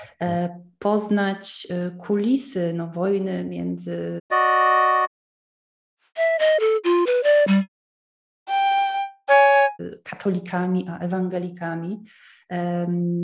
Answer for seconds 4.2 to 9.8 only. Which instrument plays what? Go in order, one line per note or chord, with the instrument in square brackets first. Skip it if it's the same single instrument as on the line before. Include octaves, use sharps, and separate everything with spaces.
[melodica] F#4 D5 D#5
[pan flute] E5
D#5
A4
F4
B4
D5
G3
[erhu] G5
[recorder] C#5 [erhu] G#5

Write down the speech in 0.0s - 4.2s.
e, poznać e, kulisy no, wojny między